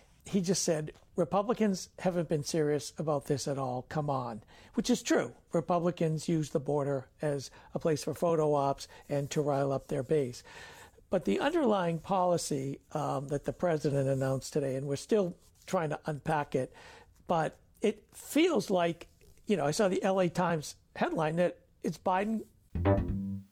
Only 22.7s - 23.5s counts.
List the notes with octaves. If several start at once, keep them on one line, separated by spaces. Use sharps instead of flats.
F2
G2
F2
G2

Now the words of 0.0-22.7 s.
he just said, Republicans haven't been serious about this at all. Come on. Which is true. Republicans use the border as a place for photo ops and to rile up their base. But the underlying policy um, that the president announced today, and we're still trying to unpack it, but it feels like, you know, I saw the LA Times headline that it's Biden